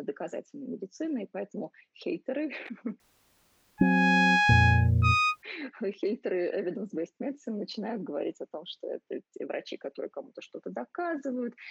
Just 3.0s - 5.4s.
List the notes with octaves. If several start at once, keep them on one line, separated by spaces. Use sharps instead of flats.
F#3 C4 G#5
F2 A#2
D#6